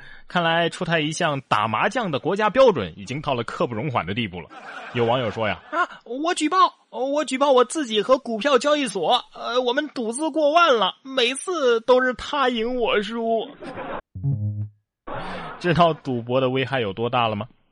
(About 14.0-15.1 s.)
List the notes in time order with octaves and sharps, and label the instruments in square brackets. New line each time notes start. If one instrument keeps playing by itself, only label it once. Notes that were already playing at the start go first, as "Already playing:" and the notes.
[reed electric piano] F#2
C#3
G#2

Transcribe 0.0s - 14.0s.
看来出台一项打麻将的国家标准已经到了刻不容缓的地步了。有网友说呀：“啊，我举报，我举报我自己和股票交易所，呃，我们赌资过万了，每次都是他赢我输。